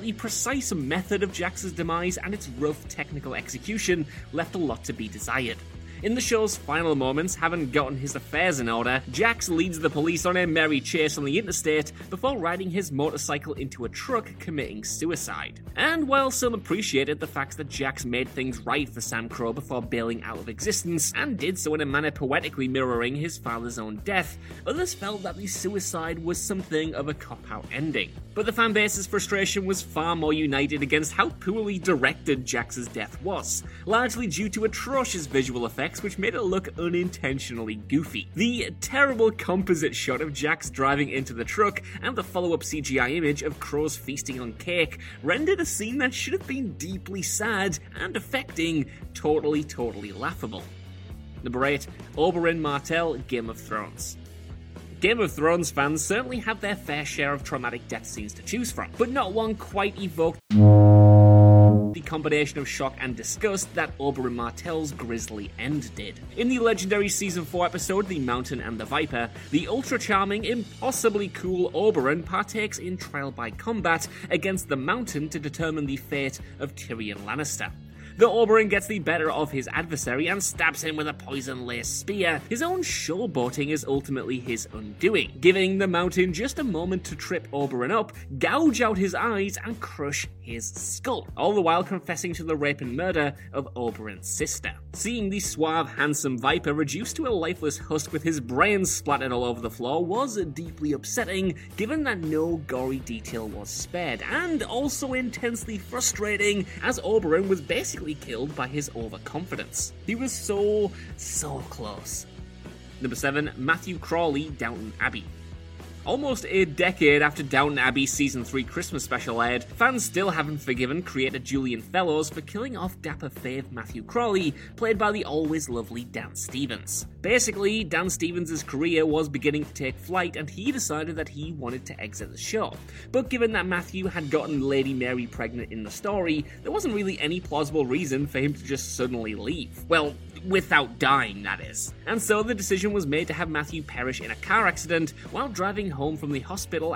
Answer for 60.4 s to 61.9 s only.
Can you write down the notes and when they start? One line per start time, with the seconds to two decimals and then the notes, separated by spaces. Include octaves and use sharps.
60.52 G#2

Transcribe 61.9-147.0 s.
the combination of shock and disgust that Oberyn Martell's grisly end did. In the legendary season 4 episode The Mountain and the Viper, the ultra charming, impossibly cool Oberyn partakes in trial by combat against the Mountain to determine the fate of Tyrion Lannister. The Oberyn gets the better of his adversary and stabs him with a poison laced spear. His own showboating is ultimately his undoing, giving the mountain just a moment to trip Oberyn up, gouge out his eyes, and crush his skull, all the while confessing to the rape and murder of Oberyn's sister. Seeing the suave, handsome Viper reduced to a lifeless husk with his brains splattered all over the floor was deeply upsetting, given that no gory detail was spared, and also intensely frustrating, as Oberyn was basically killed by his overconfidence. He was so, so close. Number 7, Matthew Crawley, Downton Abbey. Almost a decade after Downton Abbey Season 3 Christmas special aired, fans still haven't forgiven creator Julian Fellowes for killing off dapper fave Matthew Crawley, played by the always lovely Dan Stevens. Basically, Dan Stevens' career was beginning to take flight and he decided that he wanted to exit the show. But given that Matthew had gotten Lady Mary pregnant in the story, there wasn't really any plausible reason for him to just suddenly leave. Well, Without dying, that is. And so the decision was made to have Matthew perish in a car accident while driving home from the hospital